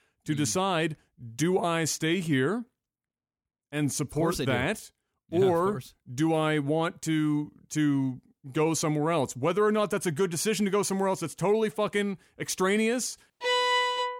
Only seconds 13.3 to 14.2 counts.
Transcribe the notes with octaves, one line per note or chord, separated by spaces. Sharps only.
B4 B5